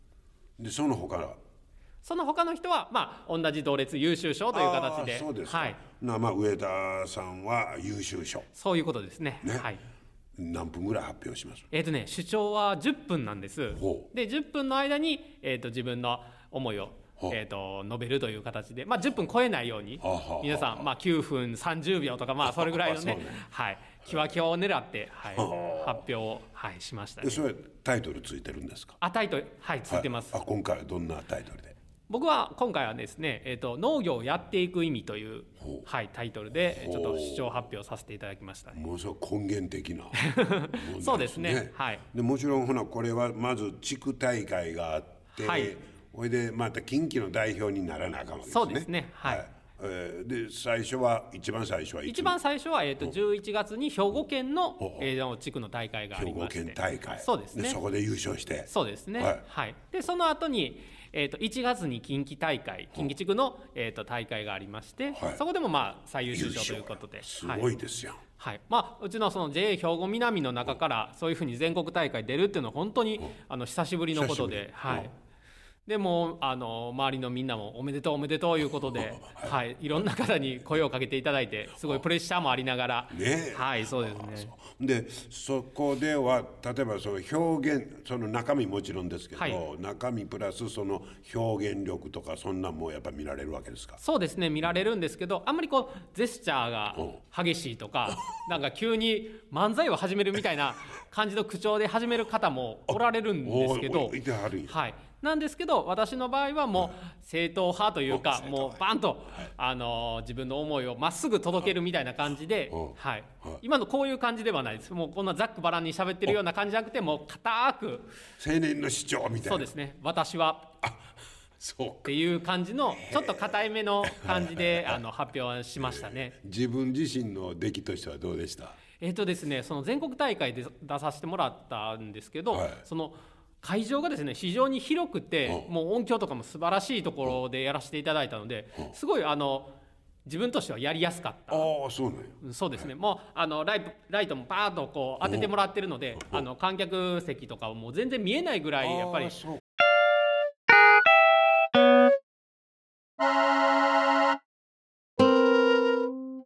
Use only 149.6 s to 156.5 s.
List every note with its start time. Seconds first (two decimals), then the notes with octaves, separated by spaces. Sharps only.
149.80 D5 F5
150.69 G#4 A#4 F#6
151.06 E5 G5
151.75 B3 C#5
153.20 C#4 E5 A#5 C6 F6 F#6
155.19 C4 A#4 B4